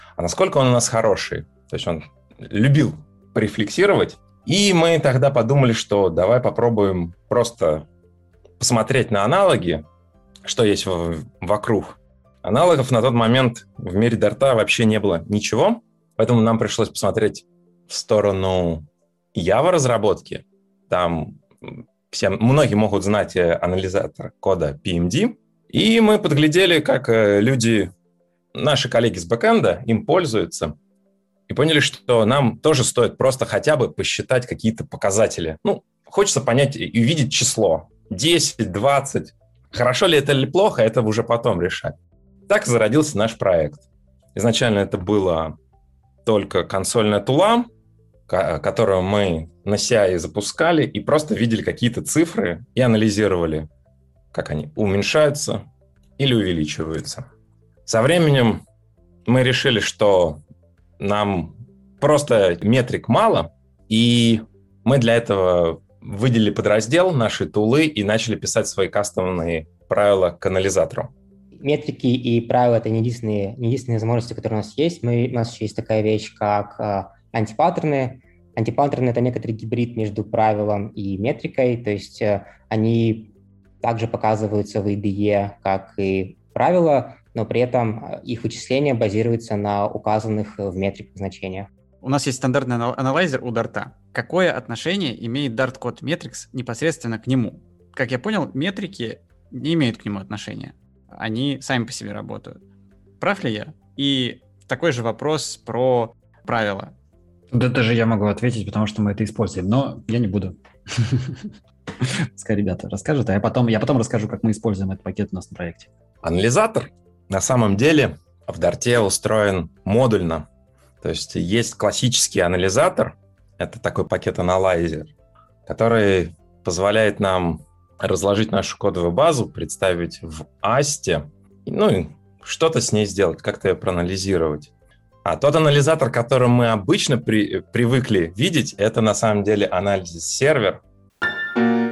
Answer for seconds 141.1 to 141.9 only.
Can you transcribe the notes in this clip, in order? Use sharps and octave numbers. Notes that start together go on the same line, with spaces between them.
F6 A6
A#2 A#3 F#4